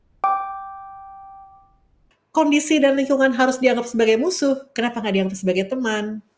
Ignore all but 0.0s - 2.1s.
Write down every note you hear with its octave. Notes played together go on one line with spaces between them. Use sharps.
G5 D6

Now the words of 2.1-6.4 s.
kondisi dan lingkungan harus dianggap sebagai musuh? Kenapa nggak dianggap sebagai teman?